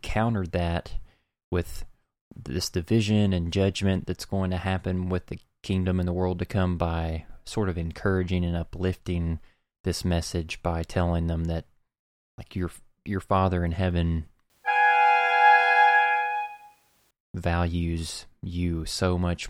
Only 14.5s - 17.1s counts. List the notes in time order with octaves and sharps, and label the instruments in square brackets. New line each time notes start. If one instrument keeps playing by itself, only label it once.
[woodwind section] B4 F5 G5 G#5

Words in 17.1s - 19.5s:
values you so much